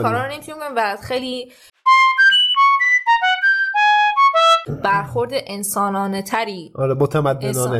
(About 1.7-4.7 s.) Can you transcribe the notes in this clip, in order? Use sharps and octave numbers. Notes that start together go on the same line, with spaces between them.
C6
G6
F#7
C#6
B6
A#5
F#5
G6
G#5
C#6
E5